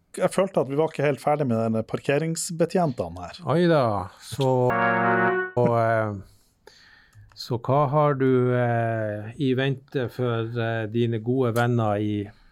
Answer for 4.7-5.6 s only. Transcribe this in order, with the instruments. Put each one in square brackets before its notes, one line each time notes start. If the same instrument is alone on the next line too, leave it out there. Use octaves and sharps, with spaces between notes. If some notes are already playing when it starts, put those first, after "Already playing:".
Already playing: [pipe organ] A#2 F#3 A#3 C#5
F#4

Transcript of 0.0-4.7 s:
jeg følte at vi var ikke helt ferdig med parkeringsbetjentene her. Oi da, så